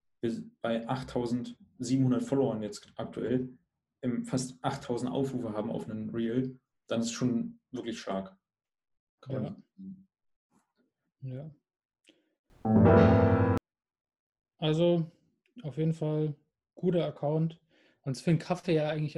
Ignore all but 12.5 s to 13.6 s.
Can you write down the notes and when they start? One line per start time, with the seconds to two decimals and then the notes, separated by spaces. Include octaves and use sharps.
12.65 A2
12.76 G2
12.85 F2 A2 E3 A#3 E4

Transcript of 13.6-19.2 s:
Also auf jeden Fall guter Account. Und es einen Kaffee ja eigentlich